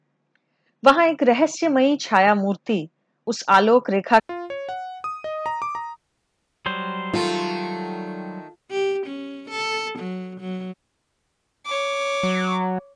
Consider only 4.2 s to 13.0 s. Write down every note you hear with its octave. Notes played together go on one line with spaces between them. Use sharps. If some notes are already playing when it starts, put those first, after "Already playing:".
F4
C#5
F#5
D#6
D#5
A#5
D6
A#5
F#3 G3 C5
D#3 A3 F4
G4
C#4
A4
F#3
F#3
C#5 D6
F#3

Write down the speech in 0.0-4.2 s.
वहाँ एक रहस्यमयी छाया मूर्ति उस आलोक रेखा